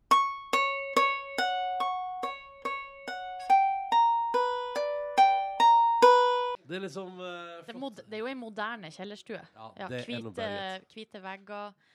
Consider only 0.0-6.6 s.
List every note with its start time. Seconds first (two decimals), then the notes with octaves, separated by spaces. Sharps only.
0.11 C#6
0.53 C#5
0.96 C#5
1.38 F#5
1.80 C#6
2.23 C#5
2.65 C#5
3.08 F#5
3.50 G5
3.92 A#5
4.34 B4
4.76 D5
5.18 G5
5.60 A#5
6.02 B4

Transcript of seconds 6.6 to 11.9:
Det er liksom eh, Det er, flott. mod det er jo ei moderne kjellerstue. Ja, Ja, det er noe hvite, veldig hvite vegger,